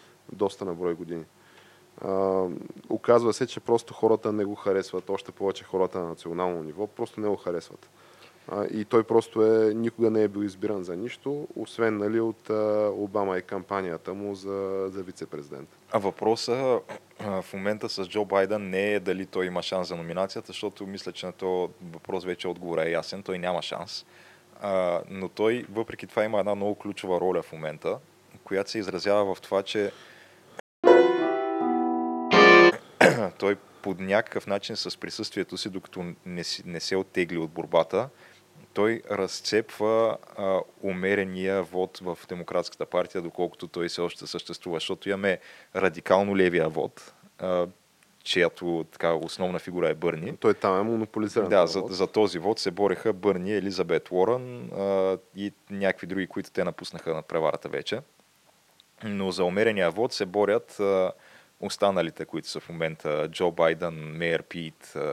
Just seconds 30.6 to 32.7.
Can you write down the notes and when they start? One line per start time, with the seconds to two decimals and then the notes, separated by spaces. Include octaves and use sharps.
30.84 F4 F#4 B4
31.17 E4 G4
31.60 B3
32.33 F3 G#3 B3 F4 A#4 C5 D5 D#5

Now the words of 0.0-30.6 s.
доста на брой години. А, оказва се, че просто хората не го харесват, още повече хората на национално ниво, просто не го харесват. И той просто е, никога не е бил избиран за нищо, освен нали, от а, Обама и кампанията му за, за вице-президент. А въпроса в момента с Джо Байден не е дали той има шанс за номинацията, защото мисля, че на този въпрос вече отговор е ясен. Той няма шанс. А, но той, въпреки това, има една много ключова роля в момента, която се изразява в това, че